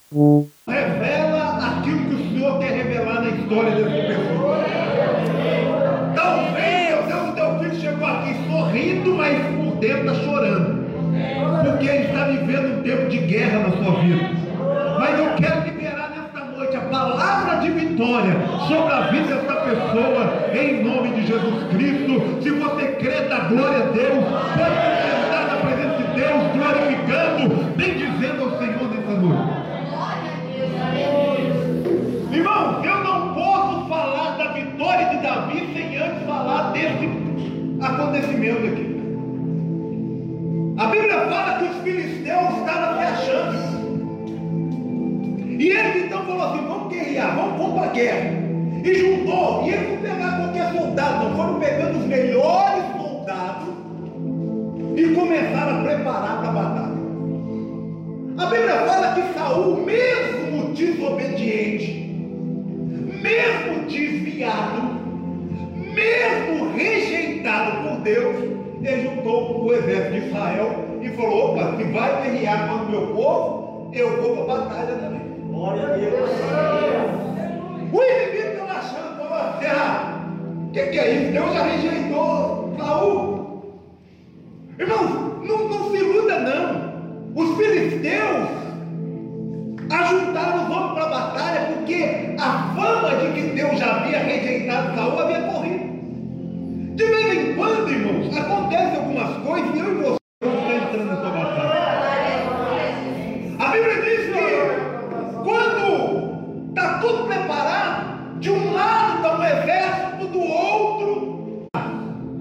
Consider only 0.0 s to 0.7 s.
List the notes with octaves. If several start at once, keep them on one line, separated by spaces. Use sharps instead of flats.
D3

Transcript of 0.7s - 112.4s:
revela aquilo que o Senhor quer revelar na história dessa pessoa. Talvez o teu filho chegou aqui sorrindo, mas por dentro está chorando. Porque ele está vivendo um tempo de guerra na sua vida. Mas eu quero vitória sobre a vida dessa pessoa, em nome de Jesus Cristo. Se você crê, dá glória a Deus. Pode se sentar na presença de Deus, glorificando, bendizendo ao Senhor nessa noite. Irmão, eu não posso falar da vitória de Davi sem antes falar desse acontecimento aqui. A Bíblia fala que os filisteus guerrear, vamos, vamos para a guerra. E juntou, e eles não pegaram qualquer soldado, não foram pegando os melhores soldados e começaram a preparar para a batalha. A Bíblia fala que Saul, mesmo desobediente, mesmo desviado, mesmo rejeitado por Deus, ele juntou o exército de Israel e falou: opa, se vai guerrear contra o meu povo, eu vou para a batalha também. Glória a Deus. O inimigo estava achando, assim: ah, o que, que é isso? Deus já rejeitou Saul. Irmãos, não, não se iluda não. Os filisteus ajuntaram os homens para a batalha porque a fama de que Deus já havia rejeitado Saul havia corrido. De vez em quando, irmãos, acontecem algumas coisas e eu e você estamos entrando nessa batalha. Tudo preparado, de um lado está um exército, do outro.